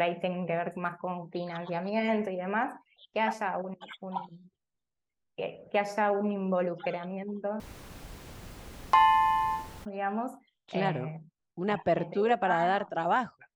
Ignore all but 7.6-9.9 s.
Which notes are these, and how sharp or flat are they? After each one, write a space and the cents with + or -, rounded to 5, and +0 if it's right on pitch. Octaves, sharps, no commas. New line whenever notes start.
A5 +0 C6 +0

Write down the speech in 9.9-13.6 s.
digamos. Claro, una apertura para dar trabajo,